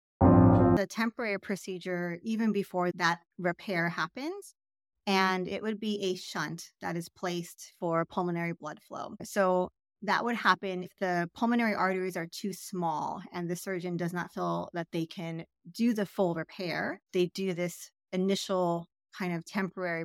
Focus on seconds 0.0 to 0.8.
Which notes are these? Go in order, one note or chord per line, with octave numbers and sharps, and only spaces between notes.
A1 G2 F3 C4 F4
F3 C4 F4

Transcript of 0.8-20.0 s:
a temporary procedure even before that repair happens. And it would be a shunt that is placed for pulmonary blood flow. So, that would happen if the pulmonary arteries are too small and the surgeon does not feel that they can do the full repair. They do this initial kind of temporary